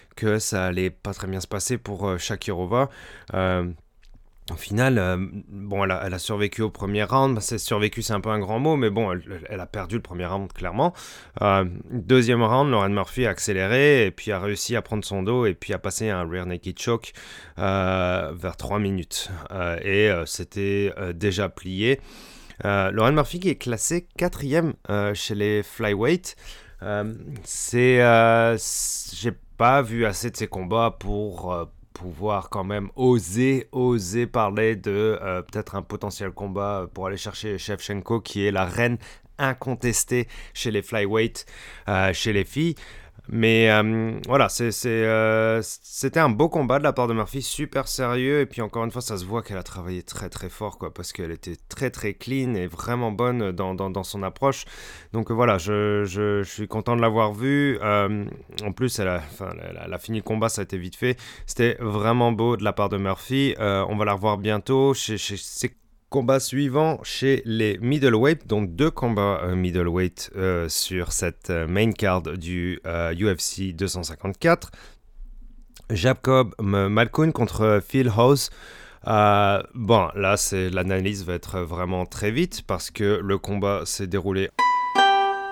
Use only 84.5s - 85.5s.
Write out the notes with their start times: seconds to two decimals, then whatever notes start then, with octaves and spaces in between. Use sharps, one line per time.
84.59 B5
84.95 G4 G5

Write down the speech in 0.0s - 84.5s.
que ça allait pas très bien se passer pour euh, Shakirova. Au final, euh, bon, elle a, survécu au premier round. C'est survécu, c'est un peu un grand mot, mais bon, elle, a perdu le premier round clairement. Euh, deuxième round, Lauren Murphy a accéléré et puis a réussi à prendre son dos et puis a passé un rear naked choke euh, vers 3 minutes et c'était déjà plié. Lauren Murphy qui est classée quatrième chez les flyweight. c'est, j'ai pas vu assez de ses combats pour pouvoir quand même oser, oser parler de euh, peut-être un potentiel combat pour aller chercher Shevchenko qui est la reine incontestée chez les flyweight, euh, chez les filles. Mais euh, voilà, euh, c'était un beau combat de la part de Murphy, super sérieux. Et puis encore une fois, ça se voit qu'elle a travaillé très très fort, quoi, parce qu'elle était très très clean et vraiment bonne dans, dans, son approche. Donc voilà, je, je, suis content de l'avoir vue. Euh, en plus, elle a, elle a, fini le combat, ça a été vite fait. C'était vraiment beau de la part de Murphy. on va la revoir bientôt. Chez, chez, Combat suivant chez les middleweight, donc deux combats euh, middleweight euh, sur cette euh, main card du UFC 254. Jacob Malkoun contre Phil House. bon, là, c'est l'analyse va être vraiment très vite parce que le combat s'est déroulé